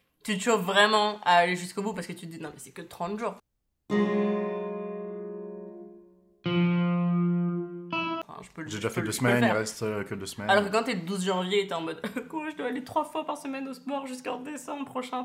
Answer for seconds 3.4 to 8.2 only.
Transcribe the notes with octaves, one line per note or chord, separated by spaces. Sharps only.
F#3 G#3 F4
F3
E4